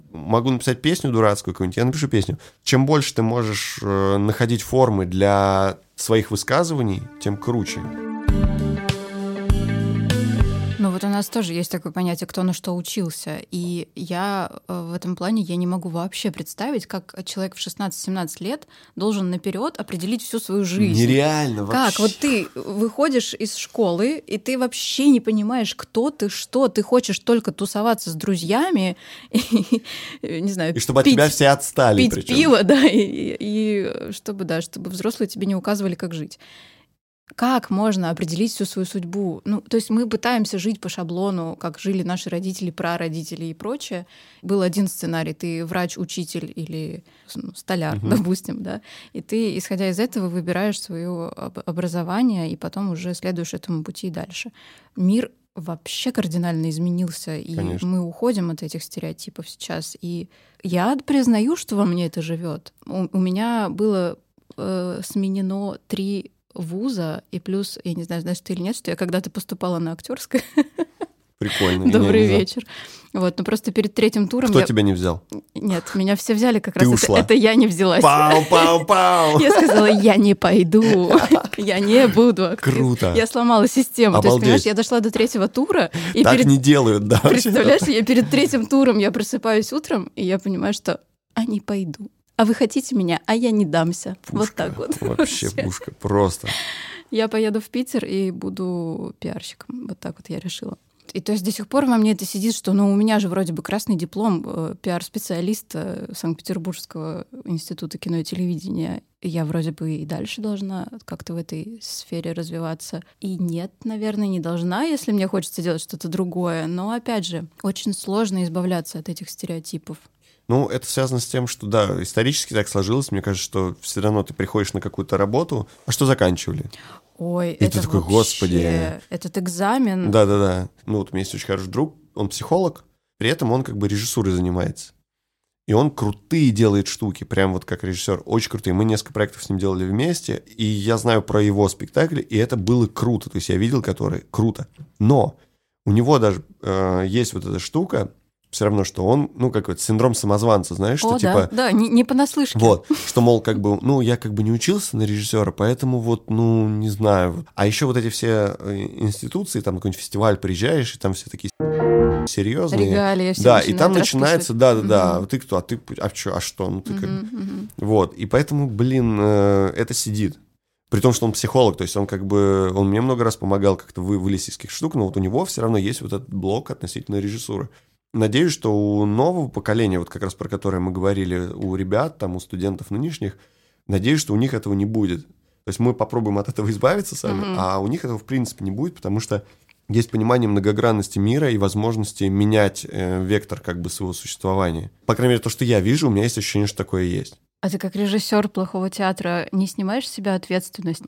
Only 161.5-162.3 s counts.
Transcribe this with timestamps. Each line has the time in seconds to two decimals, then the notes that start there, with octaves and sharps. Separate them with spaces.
161.60 D#3
161.79 A#3 F4 A#4
161.99 D#2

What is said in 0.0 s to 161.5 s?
Могу написать песню дурацкую какую-нибудь, я напишу песню. Чем больше ты можешь э, находить формы для своих высказываний, тем круче. Вот у нас тоже есть такое понятие, кто на что учился. И я э, в этом плане я не могу вообще представить, как человек в 16-17 лет должен наперед определить всю свою жизнь. Нереально вообще. Как? Вот ты выходишь из школы, и ты вообще не понимаешь, кто ты, что. Ты хочешь только тусоваться с друзьями, и, не знаю, И чтобы пить, от тебя все отстали. Пить причем. пиво, да, и, и чтобы, да, чтобы взрослые тебе не указывали, как жить как можно определить всю свою судьбу? Ну, то есть мы пытаемся жить по шаблону, как жили наши родители, прародители и прочее. Был один сценарий, ты врач, учитель или ну, столяр, угу. допустим, да, и ты, исходя из этого, выбираешь свое образование и потом уже следуешь этому пути дальше. Мир вообще кардинально изменился, и Конечно. мы уходим от этих стереотипов сейчас. И я признаю, что во мне это живет. У, у меня было э, сменено три вуза, и плюс, я не знаю, знаешь ты или нет, что я когда-то поступала на актерское. Прикольно. Добрый вечер. Вот, ну просто перед третьим туром... Кто я... тебя не взял? Нет, меня все взяли как Ты раз. ушла. Это, это я не взялась. Пау, пау, пау. Я сказала, я не пойду, я не буду актрисой. Круто. Я сломала систему. Обалдеть. То есть, понимаешь, я дошла до третьего тура. И так перед... не делают, да. Представляешь, я перед третьим туром я просыпаюсь утром, и я понимаю, что а не пойду. А вы хотите меня, а я не дамся. Пушка. Вот так вот. Вообще пушка, просто. Я поеду в Питер и буду пиарщиком. Вот так вот я решила. И то есть до сих пор во мне это сидит, что ну у меня же вроде бы красный диплом э, пиар-специалиста Санкт-Петербургского института кино и телевидения. Я вроде бы и дальше должна как-то в этой сфере развиваться. И нет, наверное, не должна, если мне хочется делать что-то другое. Но опять же, очень сложно избавляться от этих стереотипов. Ну, это связано с тем, что, да, исторически так сложилось. Мне кажется, что все равно ты приходишь на какую-то работу. А что заканчивали? Ой, И это ты такой, вообще- «Господи». Этот экзамен. Да-да-да. Ну вот у меня есть очень хороший друг, он психолог, при этом он как бы режиссурой занимается. И он крутые делает штуки, прям вот как режиссер, очень крутые. Мы несколько проектов с ним делали вместе, и я знаю про его спектакли, и это было круто. То есть я видел, которые круто. Но у него даже э, есть вот эта штука, все равно, что он, ну, какой-то синдром самозванца, знаешь, что О, типа... да, да, не, не понаслышке. Вот, что, мол, как бы, ну, я как бы не учился на режиссера, поэтому вот, ну, не знаю. А еще вот эти все э, институции, там какой-нибудь фестиваль приезжаешь, и там все такие